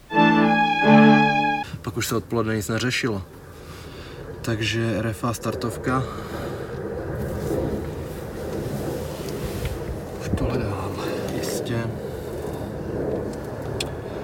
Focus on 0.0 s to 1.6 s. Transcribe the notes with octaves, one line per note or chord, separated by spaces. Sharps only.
E3 A3 D4 A5
G#5
D3 A3 D4